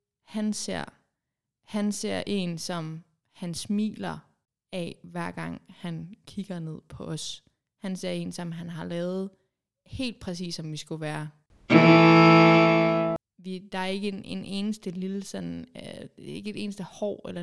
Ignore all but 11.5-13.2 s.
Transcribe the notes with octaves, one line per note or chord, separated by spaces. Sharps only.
E3 A3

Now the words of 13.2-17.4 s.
Vi, der er ikke en, en eneste lille sådan, øh, ikke et eneste hår eller